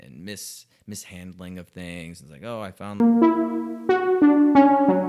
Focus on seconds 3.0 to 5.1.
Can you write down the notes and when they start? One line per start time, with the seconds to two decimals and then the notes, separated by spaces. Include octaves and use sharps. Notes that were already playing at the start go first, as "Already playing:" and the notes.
Already playing: A#3
3.22 E4
3.89 F#4
4.22 D4
4.55 C#4
4.88 F#3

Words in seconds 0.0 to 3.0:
and mis mishandling of things. It's like, oh, I found